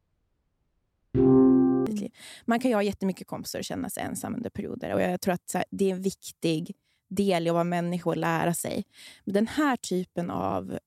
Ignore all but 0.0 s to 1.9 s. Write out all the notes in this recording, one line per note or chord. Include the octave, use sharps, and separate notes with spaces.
C3 F4 G4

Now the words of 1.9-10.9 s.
sitt liv. Man kan ju ha jättemycket kompisar och känna sig ensam under perioder. Och Jag tror att här, det är en viktig del i att vara människa och lära sig. Men den här typen av...